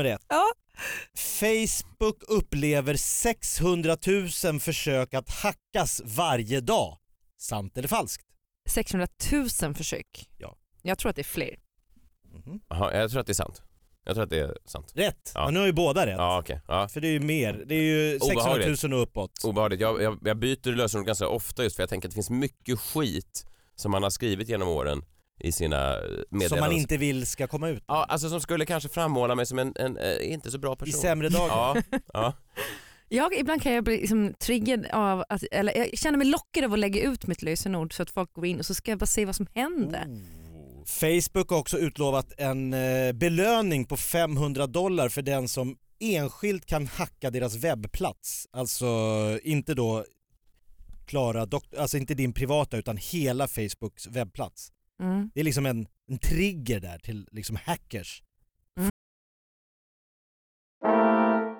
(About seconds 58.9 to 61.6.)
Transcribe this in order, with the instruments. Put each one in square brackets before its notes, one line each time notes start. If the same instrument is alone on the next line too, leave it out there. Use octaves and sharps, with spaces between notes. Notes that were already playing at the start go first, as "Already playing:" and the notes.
[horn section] A3 A#3 C4 E4 G4 A#4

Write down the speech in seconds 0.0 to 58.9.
ett. Ja. Facebook upplever 600 000 försök att hackas varje dag. Sant eller falskt? 600 000 försök. Ja. Jag tror att det är fler. Jaha, jag tror att det är sant. Jag tror att det är sant. Rätt! Ja. Ja. nu har ju båda rätt. Ja, okej. Ja. För det är ju mer, det är ju 600 Obehagligt. 000 och uppåt. Obehagligt. Jag, jag, jag byter lösenord ganska ofta just för jag tänker att det finns mycket skit som man har skrivit genom åren i sina eh, meddelanden. Som man inte vill ska komma ut. Ja, alltså som skulle kanske frammåla mig som en, en eh, inte så bra I person. sämre dagar. Ja, ja. Jag, ibland kan jag bli liksom triggad av att, eller jag känner mig lockad av att lägga ut mitt lösenord så att folk går in och så ska jag bara se vad som händer. Facebook har också utlovat en eh, belöning på 500 dollar för den som enskilt kan hacka deras webbplats. Alltså inte då Klara, alltså inte din privata utan hela Facebooks webbplats. Mm. Det är liksom en, en trigger där till liksom hackers. Mm.